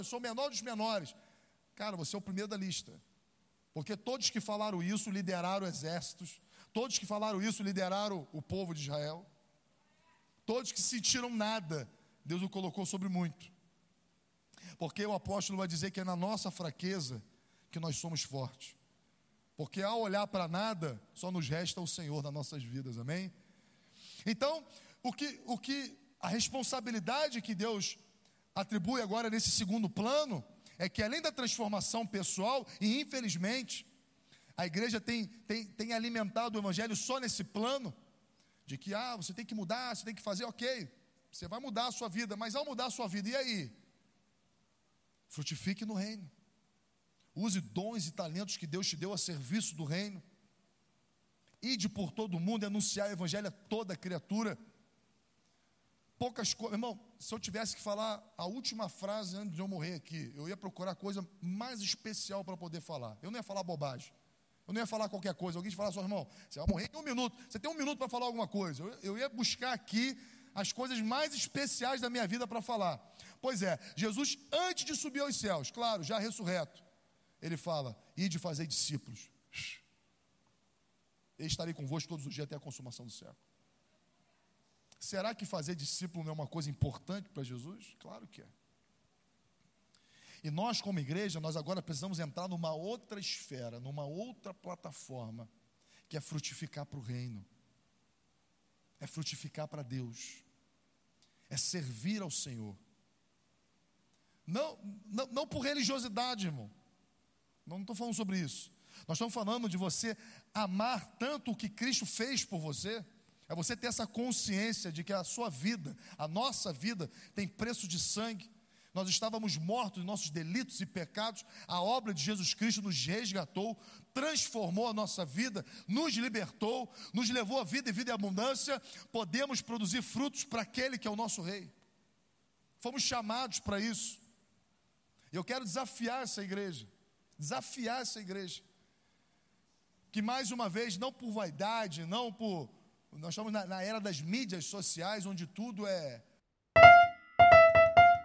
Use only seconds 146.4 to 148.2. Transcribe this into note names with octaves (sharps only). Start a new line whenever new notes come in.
E5
F5
F5
E5
E5
F5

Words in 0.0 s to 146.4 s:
sou o menor dos menores. Cara, você é o primeiro da lista. Porque todos que falaram isso lideraram exércitos, todos que falaram isso lideraram o povo de Israel. Todos que sentiram nada, Deus o colocou sobre muito. Porque o apóstolo vai dizer que é na nossa fraqueza que nós somos fortes. Porque ao olhar para nada, só nos resta o Senhor nas nossas vidas, amém? Então, o que, o que a responsabilidade que Deus atribui agora nesse segundo plano é que além da transformação pessoal, e infelizmente, a igreja tem, tem, tem alimentado o evangelho só nesse plano, de que, ah, você tem que mudar, você tem que fazer, ok, você vai mudar a sua vida, mas ao mudar a sua vida, e aí? Frutifique no reino, use dons e talentos que Deus te deu a serviço do reino, ide por todo mundo e anunciar o evangelho a toda criatura, poucas coisas. Irmão, se eu tivesse que falar a última frase antes de eu morrer aqui, eu ia procurar coisa mais especial para poder falar. Eu não ia falar bobagem. Eu não ia falar qualquer coisa. Alguém te falar só, irmão, você vai morrer em um minuto. Você tem um minuto para falar alguma coisa. Eu, eu ia buscar aqui as coisas mais especiais da minha vida para falar. Pois é, Jesus, antes de subir aos céus, claro, já ressurreto, ele fala: e de fazer discípulos. Eu estarei convosco todos os dias até a consumação do século. Será que fazer discípulo não é uma coisa importante para Jesus? Claro que é. E nós, como igreja, nós agora precisamos entrar numa outra esfera, numa outra plataforma, que é frutificar para o reino, é frutificar para Deus, é servir ao Senhor. Não, não, não por religiosidade, irmão. Não estou falando sobre isso. Nós estamos falando de você amar tanto o que Cristo fez por você é você ter essa consciência de que a sua vida, a nossa vida, tem preço de sangue. Nós estávamos mortos em nossos delitos e pecados. A obra de Jesus Cristo nos resgatou, transformou a nossa vida, nos libertou, nos levou a vida e vida e abundância. Podemos produzir frutos para aquele que é o nosso Rei. Fomos chamados para isso. Eu quero desafiar essa igreja, desafiar essa igreja, que mais uma vez, não por vaidade, não por nós estamos na, na, era das mídias sociais, onde tudo é